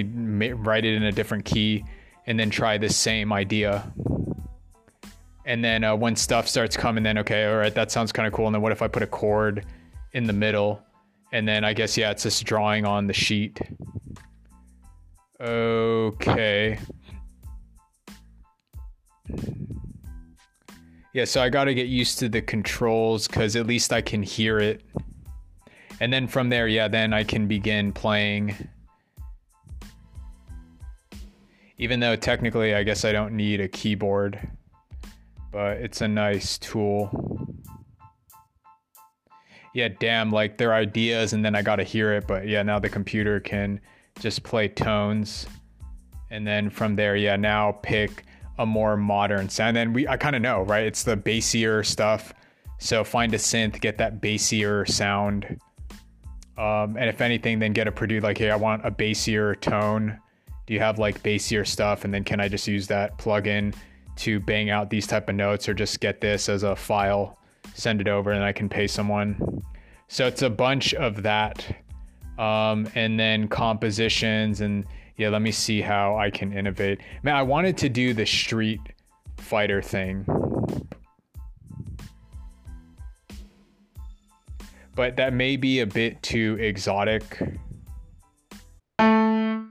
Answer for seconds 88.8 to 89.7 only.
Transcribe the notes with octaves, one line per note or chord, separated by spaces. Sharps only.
A3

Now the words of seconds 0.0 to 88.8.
ma- write it in a different key, and then try the same idea. And then uh, when stuff starts coming, then okay, all right, that sounds kind of cool. And then what if I put a chord in the middle? And then I guess yeah, it's just drawing on the sheet. Okay. Yeah, so I got to get used to the controls because at least I can hear it. And then from there, yeah, then I can begin playing. Even though technically, I guess I don't need a keyboard, but it's a nice tool. Yeah, damn, like their ideas, and then I got to hear it. But yeah, now the computer can just play tones. And then from there, yeah, now pick a more modern sound. And we I kind of know, right? It's the bassier stuff. So find a synth, get that bassier sound. Um, and if anything, then get a produce like, hey, I want a bassier tone. Do you have like bassier stuff? And then can I just use that plugin to bang out these type of notes or just get this as a file, send it over and I can pay someone. So it's a bunch of that. Um, and then compositions and yeah, let me see how I can innovate. Man, I wanted to do the Street Fighter thing. But that may be a bit too exotic.